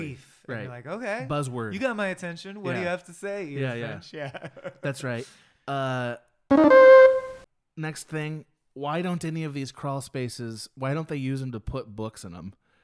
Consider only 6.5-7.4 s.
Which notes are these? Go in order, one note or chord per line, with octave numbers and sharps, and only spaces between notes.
C#4
D#4
D4
C5